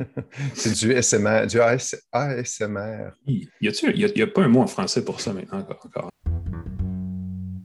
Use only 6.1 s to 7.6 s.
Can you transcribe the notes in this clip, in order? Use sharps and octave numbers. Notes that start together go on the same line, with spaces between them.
E2
F#2
E2
F#2
F#2